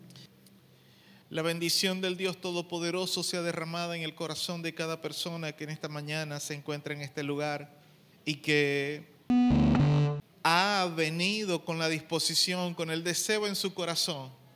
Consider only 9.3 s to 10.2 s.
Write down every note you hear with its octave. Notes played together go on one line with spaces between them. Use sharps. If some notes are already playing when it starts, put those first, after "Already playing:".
Already playing: B3
D2
D3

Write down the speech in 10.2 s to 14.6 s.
ha venido con la disposición, con el deseo en su corazón